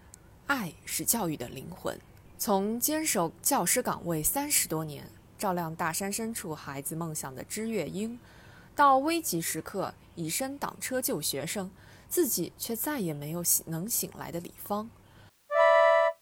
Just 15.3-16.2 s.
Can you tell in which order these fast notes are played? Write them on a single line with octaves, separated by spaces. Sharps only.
D5 E5 B5